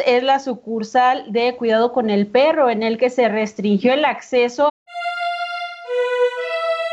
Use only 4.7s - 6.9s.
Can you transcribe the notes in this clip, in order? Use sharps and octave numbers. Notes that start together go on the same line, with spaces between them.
F5
B4
E5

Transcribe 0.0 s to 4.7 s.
es la sucursal de cuidado con el perro, en el que se restringió el acceso